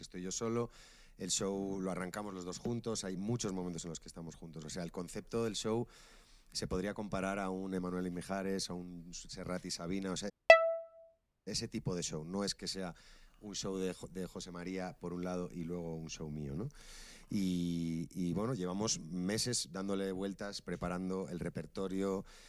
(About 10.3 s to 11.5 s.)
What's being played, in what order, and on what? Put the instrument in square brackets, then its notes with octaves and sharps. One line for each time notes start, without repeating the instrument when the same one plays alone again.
[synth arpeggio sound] E5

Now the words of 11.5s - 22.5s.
ese tipo de show. No es que sea un show de, Jo- de José María por un lado y luego un show mío, ¿no? Y, y, bueno, llevamos meses dándole vueltas, preparando el repertorio,